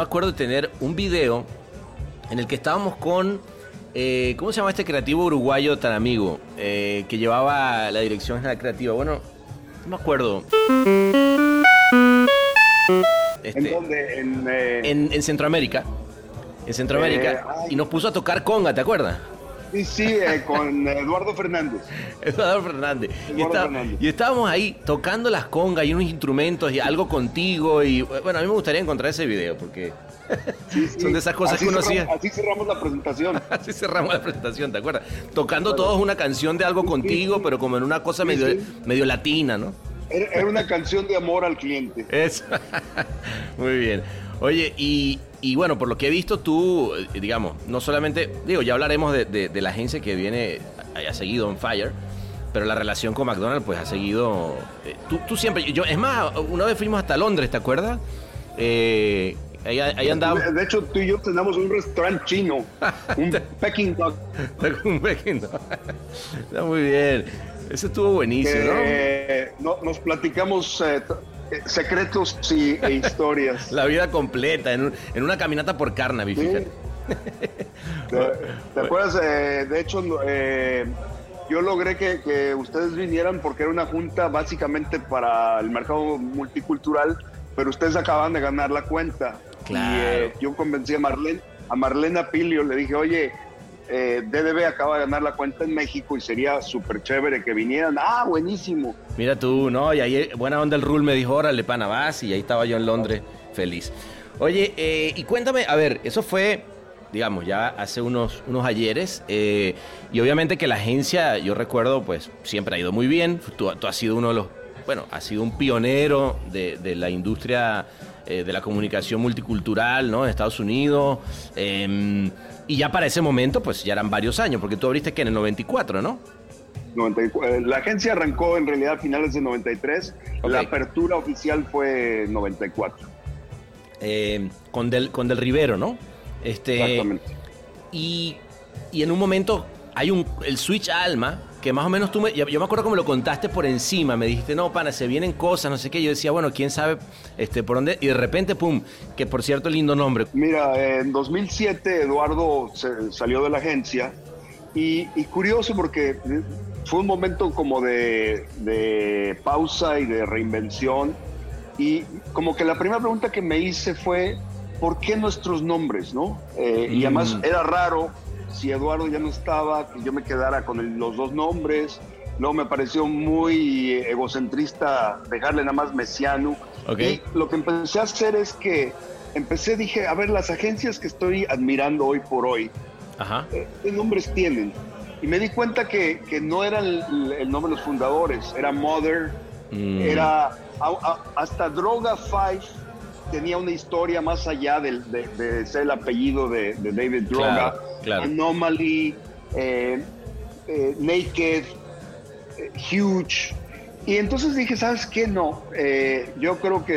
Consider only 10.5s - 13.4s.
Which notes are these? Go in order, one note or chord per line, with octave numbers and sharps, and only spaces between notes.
A4
C4
G3
C#4
D4
F#5
B3
C#5
A5
F#3
E5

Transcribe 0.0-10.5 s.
acuerdo de tener un video en el que estábamos con, eh, ¿cómo se llama este creativo uruguayo tan amigo? Eh, que llevaba la dirección general creativa. Bueno, no me acuerdo.